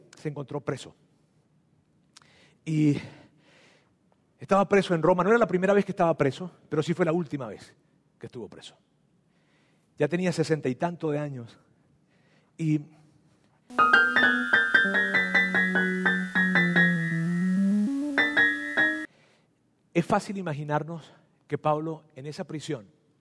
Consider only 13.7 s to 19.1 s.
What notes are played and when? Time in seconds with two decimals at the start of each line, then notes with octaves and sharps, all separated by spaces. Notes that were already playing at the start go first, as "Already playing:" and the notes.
Already playing: B3
13.79 D#6 F6
13.93 F6 G6
14.16 A6
14.23 F#6 G#6
14.53 G6 A6
14.74 G6 A6
14.84 G3
14.94 G#6 A#6
15.14 F#3 A6 B6
15.35 A6 B6
15.55 G#6 A#6
15.75 F#6 G#6
16.05 G6 A6
16.35 F#3 G#6 A#6
16.55 F3 A6 B6
16.76 F3 G#6 A#6
16.96 E3
17.11 E3
17.26 F3
17.41 F#3
17.57 G3
17.71 G#3
17.87 C#4
18.02 D4
18.10 C#4
18.18 D4 A6 B6
18.37 G#6 A#6
18.77 D#4 G#6 A#6